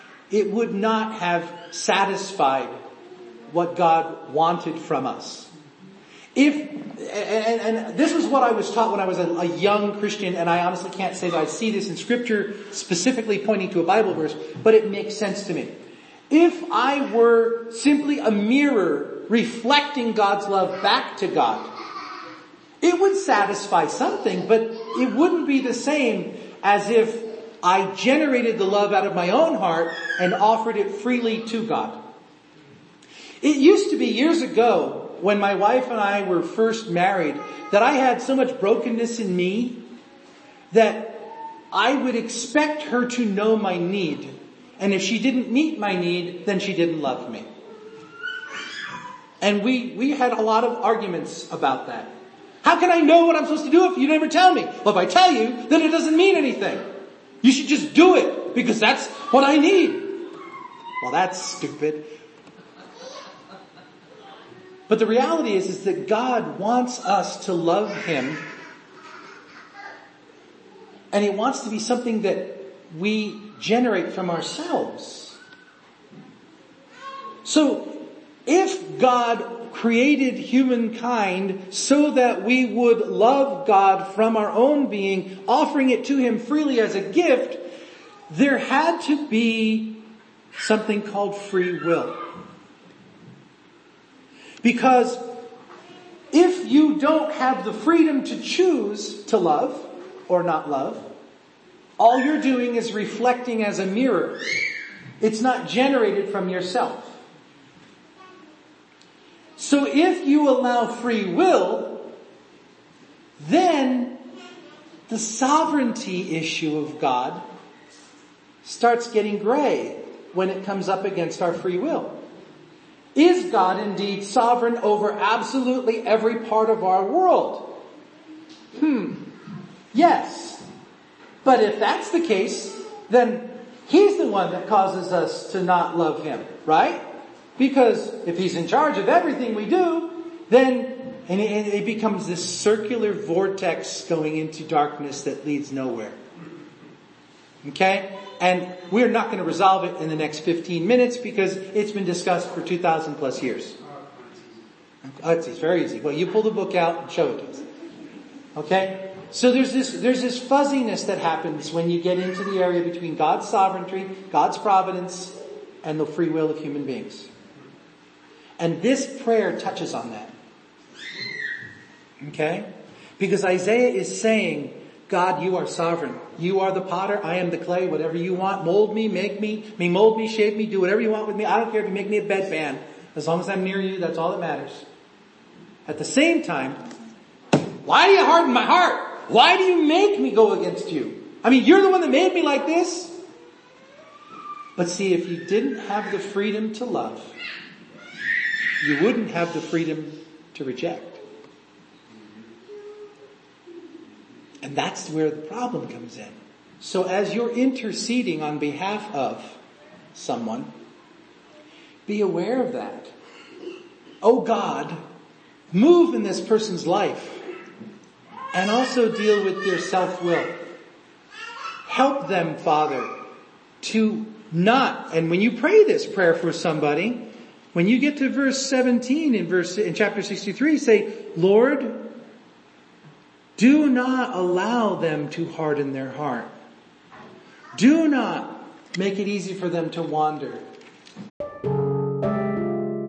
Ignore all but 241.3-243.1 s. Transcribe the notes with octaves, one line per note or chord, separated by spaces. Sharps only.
D5
C#3 F#3 G#4 A4
G#3 G4 D5 E5
F4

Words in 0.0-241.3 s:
it would not have satisfied what God wanted from us. If, and, and, this is what I was taught when I was a, a, young Christian, and I honestly can't say that I see this in scripture specifically pointing to a Bible verse, but it makes sense to me. If I were simply a mirror reflecting God's love back to God, it would satisfy something, but it wouldn't be the same as if I generated the love out of my own heart and offered it freely to God. It used to be years ago when my wife and I were first married that I had so much brokenness in me that I would expect her to know my need and if she didn't meet my need, then she didn't love me. And we, we had a lot of arguments about that. How can I know what I'm supposed to do if you never tell me? Well, if I tell you, then it doesn't mean anything. You should just do it because that's what I need. Well, that's stupid. But the reality is, is that God wants us to love Him and it wants to be something that we generate from ourselves. So, if God created humankind so that we would love God from our own being, offering it to Him freely as a gift, there had to be something called free will. Because if you don't have the freedom to choose to love or not love, all you're doing is reflecting as a mirror. It's not generated from yourself. So if you allow free will, then the sovereignty issue of God starts getting gray when it comes up against our free will. Is God indeed sovereign over absolutely every part of our world? Hmm. Yes. But if that's the case, then He's the one that causes us to not love Him, right? Because if He's in charge of everything we do, then and it, becomes this circular vortex going into darkness that leads nowhere. Okay? And we're not going to resolve it in the next 15 minutes because it's been discussed for 2,000 plus years. Oh, it's very easy. Well, you pull the book out and show it to us. Okay? So there's this, there's this fuzziness that happens when you get into the area between God's sovereignty, God's providence, and the free will of human beings. And this prayer touches on that. Okay? Because Isaiah is saying, God, you are sovereign. You are the potter. I am the clay. Whatever you want, mold me, make me, me mold me, shape me, do whatever you want with me. I don't care if you make me a bedpan. As long as I'm near you, that's all that matters. At the same time, why do you harden my heart? Why do you make me go against you? I mean, you're the one that made me like this. But see, if you didn't have the freedom to love, you wouldn't have the freedom to reject. And that's where the problem comes in. So as you're interceding on behalf of someone, be aware of that. Oh God, move in this person's life and also deal with their self-will. Help them, Father, to not, and when you pray this prayer for somebody, when you get to verse 17 in verse, in chapter 63, say, Lord, do not allow them to harden their heart. Do not make it easy for them to wander.